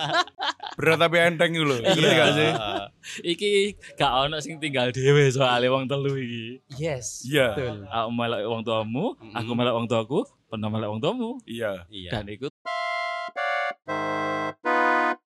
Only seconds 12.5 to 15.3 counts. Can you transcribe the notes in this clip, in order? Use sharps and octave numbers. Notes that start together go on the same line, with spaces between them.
E5 F5 C6 F6
C#5 D5 F5 F#5
G#2 D#3 C5 E5
B3 D#4 F4 B4